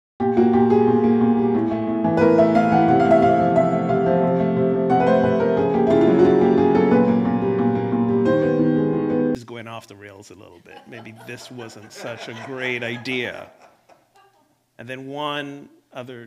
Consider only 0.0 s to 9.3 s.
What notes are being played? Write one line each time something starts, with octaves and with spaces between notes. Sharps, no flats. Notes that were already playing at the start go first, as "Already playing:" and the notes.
A#2 G4
A#3 F#4
A#2 G4
G3 G#4
A#2
A#3
A#2
G3
A2
A3
A2
E3
B4
A2 A#4
A3 E5
A2 F5
E3 F#5
C3 F#5
F5
A3
E5
C3 F5
F3
C3 E5
A3
C3 F5
F3
C3
A3
C3
F3
C3 F#5
B4
A3 C5
C3 B4
F3 A#4
C#3 G#4
A#3 G4
E4
C#3 F4
F4
F#3 E4
F#4
C#3 F4
A#3 G4
C#3 G#4
F#3 A4
A#2 B4
A#3
A#2
G3
A#2
A#3
A#2
G3
D#3 C5
B3
D#3
G#3
D#3
B3